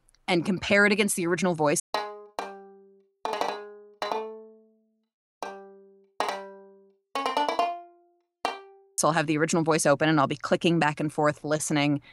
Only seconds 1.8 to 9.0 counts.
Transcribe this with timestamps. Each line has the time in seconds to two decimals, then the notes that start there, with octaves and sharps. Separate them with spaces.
1.94 G#3
2.39 G3
3.25 A3
3.33 G#3
3.41 G3
3.48 G#3
4.02 G#3
4.12 A3
5.42 G3
6.20 G#3
6.28 G3
7.15 C#4
7.26 C4
7.37 D4
7.48 E4
7.59 F4
8.45 G4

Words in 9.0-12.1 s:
So I'll have the original voice open, and I'll be clicking back and forth, listening,